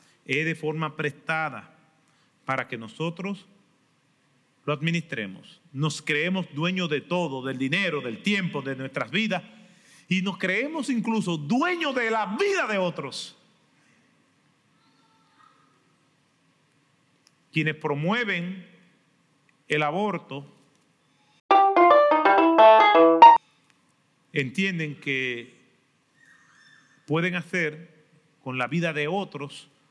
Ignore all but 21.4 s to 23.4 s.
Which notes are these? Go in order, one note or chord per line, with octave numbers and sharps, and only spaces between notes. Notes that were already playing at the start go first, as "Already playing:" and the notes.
G4
F4
D5
D#4
G3
E4
A3
G#4
E3
A#5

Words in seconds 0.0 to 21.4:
es de forma prestada para que nosotros lo administremos. Nos creemos dueños de todo, del dinero, del tiempo, de nuestras vidas. Y nos creemos incluso dueños de la vida de otros. Quienes promueven el aborto